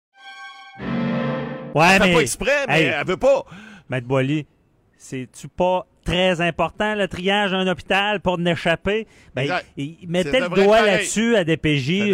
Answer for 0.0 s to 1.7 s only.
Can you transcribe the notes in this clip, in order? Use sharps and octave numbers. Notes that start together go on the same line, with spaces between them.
G5 C#6
C#2 D3 E3 F#3 A#3 C4